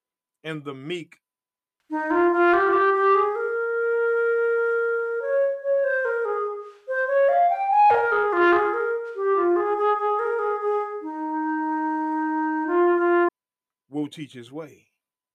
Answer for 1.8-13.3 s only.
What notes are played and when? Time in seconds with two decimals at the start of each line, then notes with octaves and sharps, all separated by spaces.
1.91 D#4
2.11 F4
2.31 F4
2.53 G4
2.68 F4
2.73 G4
2.93 G4
3.15 G#4
3.36 A#4
5.22 C#5
5.63 C#5
5.84 C5
6.05 A#4
6.25 G#4
6.88 C5
7.08 C#5
7.29 F5
7.50 G5
7.71 G#5
7.90 A#4
8.12 G#4
8.33 F4
8.53 G#4
8.74 A#4
9.16 G4
9.36 F4
9.56 G#4
9.78 G#4
9.97 G#4
10.19 A#4
10.39 G#4
10.61 G#4
11.02 D#4
12.67 F4
12.95 F4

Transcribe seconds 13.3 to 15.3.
will teach his way.